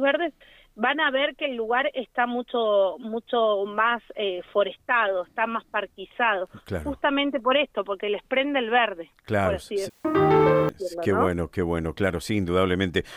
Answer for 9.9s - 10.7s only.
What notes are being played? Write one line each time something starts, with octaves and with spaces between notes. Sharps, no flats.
D#4
D#2 D#3 G4
A4
C5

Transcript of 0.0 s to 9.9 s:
verdes van a ver que el lugar está mucho mucho más eh, forestado, está más parquizado, justamente por esto, porque les prende el verde. Claro,